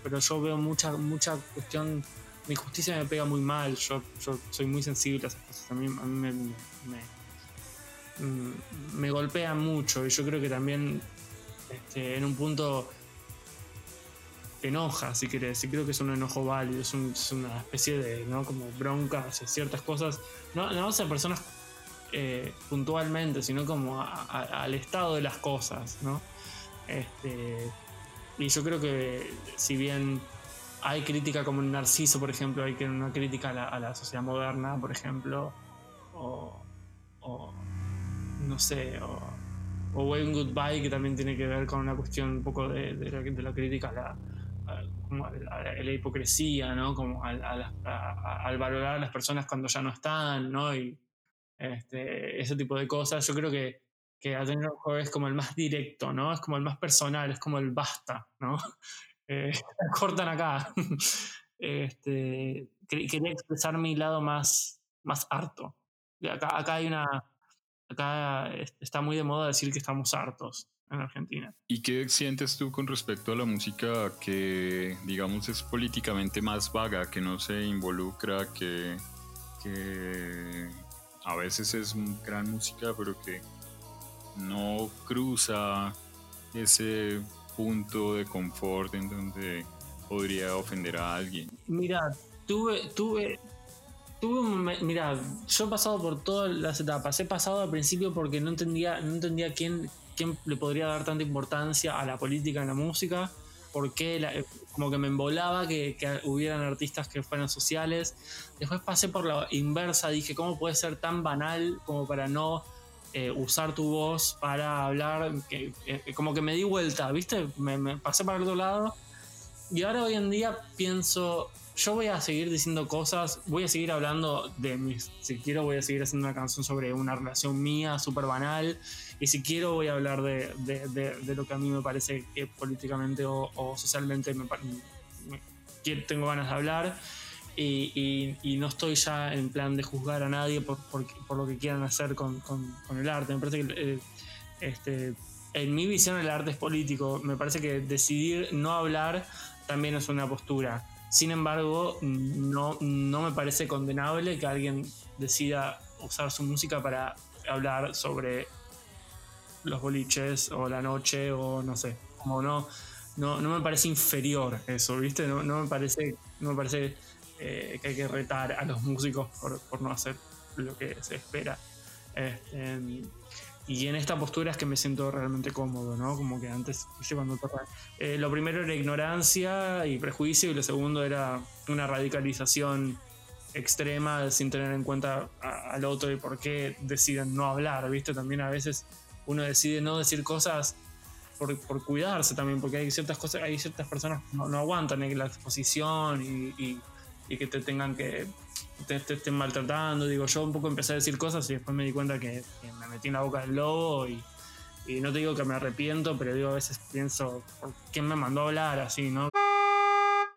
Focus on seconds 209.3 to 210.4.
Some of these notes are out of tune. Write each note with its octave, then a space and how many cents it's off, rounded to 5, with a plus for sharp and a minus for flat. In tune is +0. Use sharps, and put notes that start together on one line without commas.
G#4 -40 D6 +25